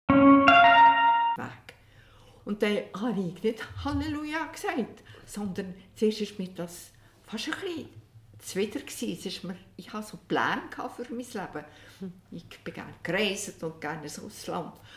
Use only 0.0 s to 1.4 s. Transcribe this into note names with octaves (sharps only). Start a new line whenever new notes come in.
C#4
F5
A#5